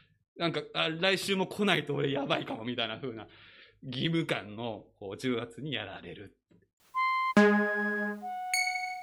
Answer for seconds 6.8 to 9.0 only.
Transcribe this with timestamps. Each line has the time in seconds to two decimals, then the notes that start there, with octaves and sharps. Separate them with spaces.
6.95 C6
7.37 G#3 G#6
8.22 F#5
8.54 C#7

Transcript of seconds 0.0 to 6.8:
なんか、来週も来ないと俺やばいかもみたいな風な義務感のこう重圧にやられる。